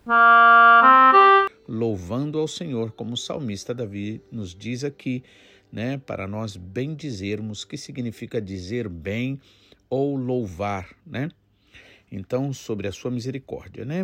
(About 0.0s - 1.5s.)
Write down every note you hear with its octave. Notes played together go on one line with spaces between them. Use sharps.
A#3
C4
G4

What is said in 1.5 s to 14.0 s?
louvando ao Senhor, como o salmista Davi nos diz aqui, né, para nós bendizermos, que significa dizer bem ou louvar, né? Então, sobre a sua misericórdia, né?